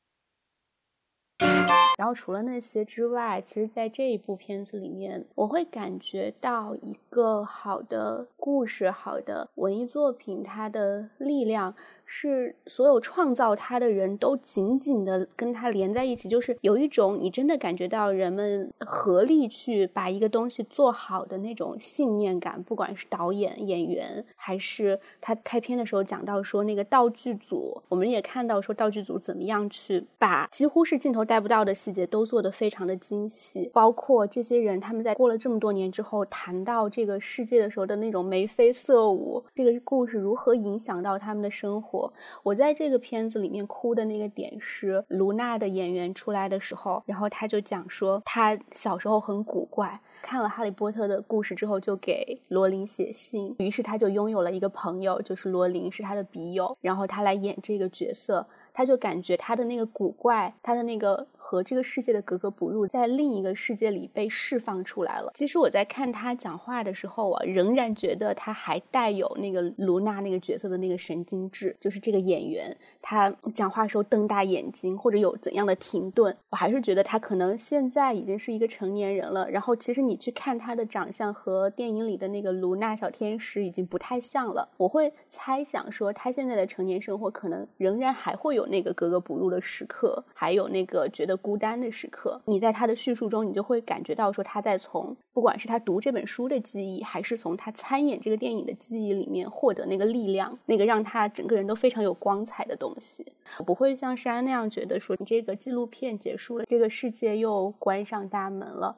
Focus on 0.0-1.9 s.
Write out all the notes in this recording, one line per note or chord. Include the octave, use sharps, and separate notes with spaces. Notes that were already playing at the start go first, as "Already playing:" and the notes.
F#3 D4 F5
C5 A5 D6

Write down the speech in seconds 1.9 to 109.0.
然后除了那些之外，其实在这一部片子里面，我会感觉到一个好的故事，好的文艺。作品它的力量。是所有创造它的人都紧紧的跟它连在一起，就是有一种你真的感觉到人们合力去把一个东西做好的那种信念感。不管是导演、演员，还是他开篇的时候讲到说那个道具组，我们也看到说道具组怎么样去把几乎是镜头带不到的细节都做得非常的精细，包括这些人他们在过了这么多年之后谈到这个世界的时候的那种眉飞色舞，这个故事如何影响到他们的生活。我在这个片子里面哭的那个点是卢娜的演员出来的时候，然后他就讲说他小时候很古怪，看了《哈利波特》的故事之后就给罗琳写信，于是他就拥有了一个朋友，就是罗琳是他的笔友，然后他来演这个角色，他就感觉他的那个古怪，他的那个。和这个世界的格格不入，在另一个世界里被释放出来了。其实我在看他讲话的时候啊，仍然觉得他还带有那个卢娜那个角色的那个神经质，就是这个演员他讲话时候瞪大眼睛，或者有怎样的停顿，我还是觉得他可能现在已经是一个成年人了。然后其实你去看他的长相和电影里的那个卢娜小天使已经不太像了。我会猜想说，他现在的成年生活可能仍然还会有那个格格不入的时刻，还有那个觉得。孤单的时刻，你在他的叙述中，你就会感觉到说他在从不管是他读这本书的记忆，还是从他参演这个电影的记忆里面获得那个力量，那个让他整个人都非常有光彩的东西。我不会像山那样觉得说你这个纪录片结束了，这个世界又关上大门了。